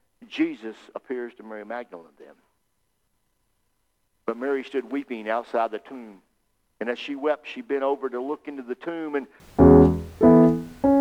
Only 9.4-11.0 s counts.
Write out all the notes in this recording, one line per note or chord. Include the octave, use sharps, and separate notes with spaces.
E2 C#3 G#3 C#4 F#4
E3 B3 E4 A4
C#4